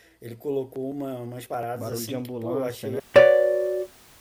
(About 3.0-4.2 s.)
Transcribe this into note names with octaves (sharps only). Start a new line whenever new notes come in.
F#4 B4 C#5 D5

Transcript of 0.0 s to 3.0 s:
ele colocou uma, umas paradas Barulho assim. De ambulância, que, pô, eu achei né?